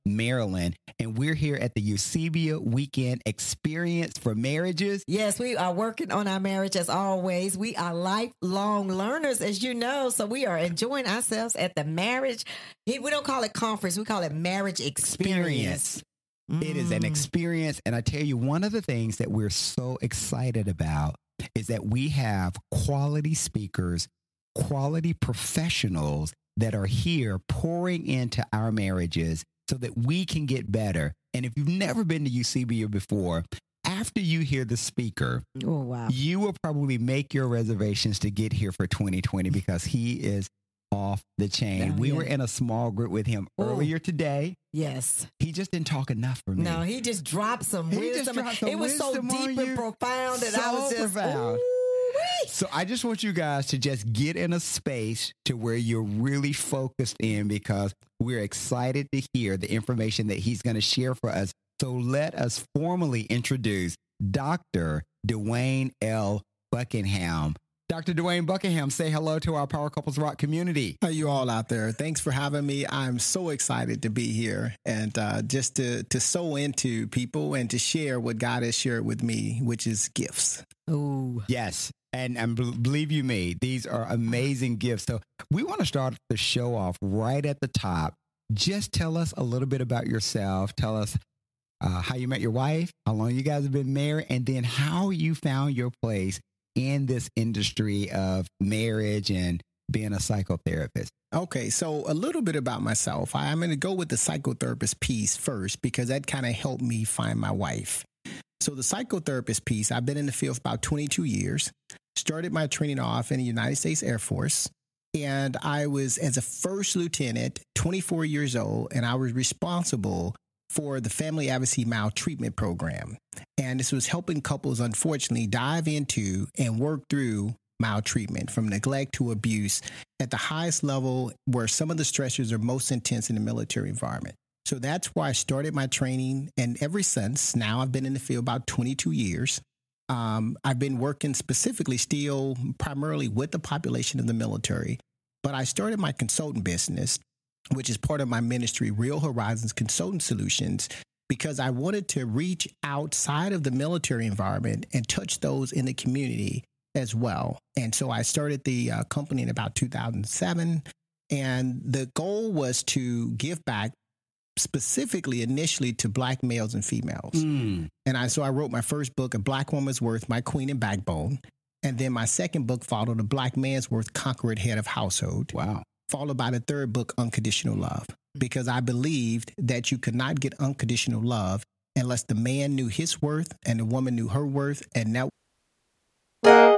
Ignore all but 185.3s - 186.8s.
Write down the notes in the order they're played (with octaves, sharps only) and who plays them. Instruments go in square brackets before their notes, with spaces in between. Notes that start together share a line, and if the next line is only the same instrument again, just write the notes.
[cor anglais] A#3 [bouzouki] G#4 D#5 F#5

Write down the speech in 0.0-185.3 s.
Maryland, and we're here at the Eusebia Weekend Experience for Marriages. Yes, we are working on our marriage as always. We are lifelong learners, as you know, so we are enjoying ourselves at the marriage. We don't call it conference, we call it marriage experience. experience. It is an mm. experience. And I tell you, one of the things that we're so excited about is that we have quality speakers, quality professionals that are here pouring into our marriages so that we can get better. And if you've never been to Eusebia before, after you hear the speaker, Oh, wow. you will probably make your reservations to get here for 2020 because he is off the chain. Oh, we yeah. were in a small group with him Oh. earlier today. Yes. He just didn't talk enough for me. No, he just dropped some He just wisdom. dropped some it was so wisdom on deep and profound that I was just profound. ooh-wee. So I just want you guys to just get in a space to where you're really focused in because we're excited to hear the information that he's going to share for us. So let us formally introduce Dr. Dwayne L. Buckingham. Dr. Dwayne Buckingham, say hello to our Power Couples Rock community. How you all out there? Thanks for having me. I'm so excited to be here and uh, just to to sow into people and to share what God has shared with me, which is gifts. Oh, Yes. And, and believe you me, these are amazing gifts. So we want to start the show off right at the top. Just tell us a little bit about yourself. Tell us uh, how you met your wife, how long you guys have been married, and then how you found your place in this industry of marriage and being a psychotherapist. Okay, so a little bit about myself. I'm going to go with the psychotherapist piece first because that kind of helped me find my wife. So the psychotherapist piece, I've been in the field for about 22 years. Started my training off in the United States Air Force. And I was as a first lieutenant, 24 years old, and I was responsible for the family advocacy maltreatment program. And this was helping couples, unfortunately, dive into and work through maltreatment from neglect to abuse at the highest level where some of the stressors are most intense in the military environment. So that's why I started my training. And ever since, now I've been in the field about 22 years. Um, I've been working specifically still primarily with the population of the military, but I started my consultant business, which is part of my ministry, Real Horizons Consulting Solutions, because I wanted to reach outside of the military environment and touch those in the community as well. And so I started the uh, company in about 2007. And the goal was to give back specifically initially to black males and females. Mm. And I so I wrote my first book, A Black Woman's Worth, My Queen and Backbone. And then my second book followed A Black Man's Worth, Conqueror Head of Household, Wow. Followed by the third book, Unconditional Love. Because I believed that you could not get unconditional love unless the man knew his worth and the woman knew her worth. And that